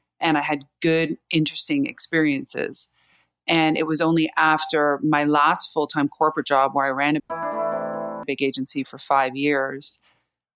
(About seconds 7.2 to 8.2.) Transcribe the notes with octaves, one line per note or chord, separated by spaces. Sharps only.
E3 E4
D4
A3 E4
C3
E3